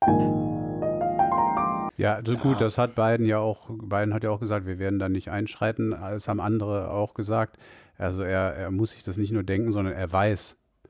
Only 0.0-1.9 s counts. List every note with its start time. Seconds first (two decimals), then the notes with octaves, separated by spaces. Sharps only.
0.02 G5
0.07 A#1 G#2 D#3 G#3 G#5
0.82 D#5
1.01 F5
1.19 G5
1.32 C6
1.38 A#5
1.57 D6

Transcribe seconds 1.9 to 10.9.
Ja, also gut, das hat Biden ja auch, Biden hat ja auch gesagt, wir werden da nicht einschreiten. Das haben andere auch gesagt. Also er, er muss sich das nicht nur denken, sondern er weiß,